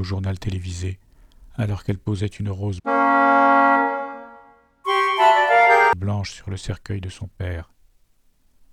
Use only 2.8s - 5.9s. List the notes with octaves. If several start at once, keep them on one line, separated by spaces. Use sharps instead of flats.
A#3 C#4
G4 C6 C#6
F#4 E5 A5 B5
D5
A#4 D5 F5
G4 G#4 A#4 G6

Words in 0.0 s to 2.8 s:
journal télévisé, alors qu'elle posait une rose